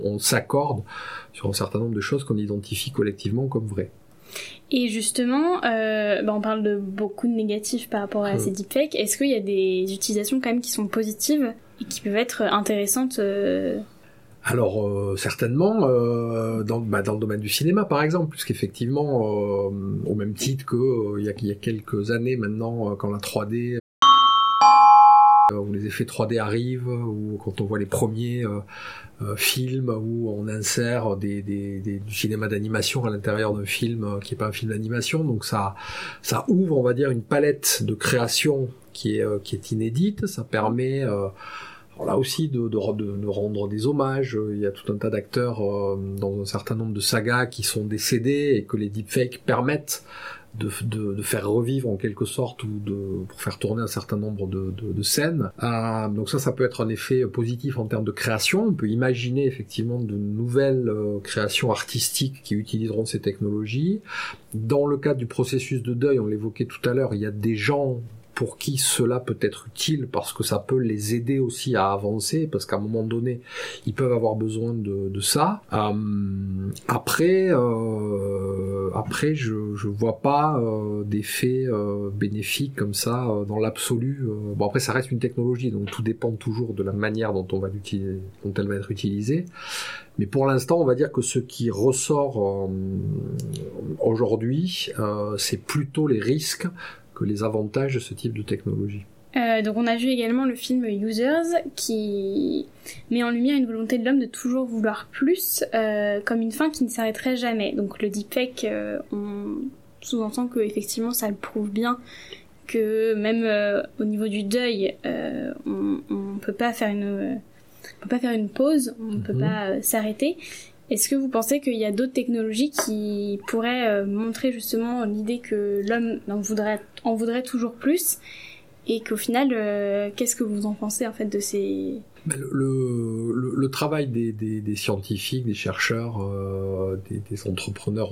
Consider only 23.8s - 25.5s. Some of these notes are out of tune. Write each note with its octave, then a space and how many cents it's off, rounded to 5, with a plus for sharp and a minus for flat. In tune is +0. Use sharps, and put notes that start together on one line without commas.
C#6 +0 E6 +0
G#5 +0 C6 -5